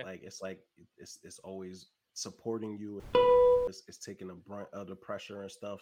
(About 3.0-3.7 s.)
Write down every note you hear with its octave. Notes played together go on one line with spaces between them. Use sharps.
B4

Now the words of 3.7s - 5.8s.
is, it's taking the brunt of the pressure and stuff.